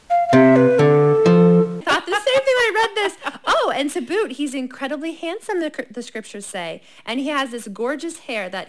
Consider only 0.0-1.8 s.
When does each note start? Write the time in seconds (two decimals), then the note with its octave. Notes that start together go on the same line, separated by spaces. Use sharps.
0.10 F5
0.29 F5
0.33 C3 E5
0.56 B4
0.79 D3 A4
1.26 F3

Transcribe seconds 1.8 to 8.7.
thought the same thing when I read this. Oh, and to boot, he's incredibly handsome, the, the scriptures say. And he has this gorgeous hair that